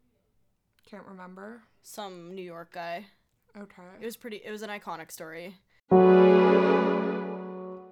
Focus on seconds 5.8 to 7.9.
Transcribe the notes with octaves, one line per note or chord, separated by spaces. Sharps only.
F#3 A3 C#4 G#4 B4 D5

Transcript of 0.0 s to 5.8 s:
Can't remember. Some New York guy. Okay. It was pretty it was an iconic story.